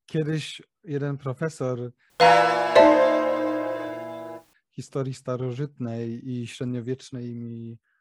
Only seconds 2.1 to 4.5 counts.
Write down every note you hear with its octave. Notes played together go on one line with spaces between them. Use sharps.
A#2 E3 B4 F5 A#5
D#4 C5 D5 E5 A5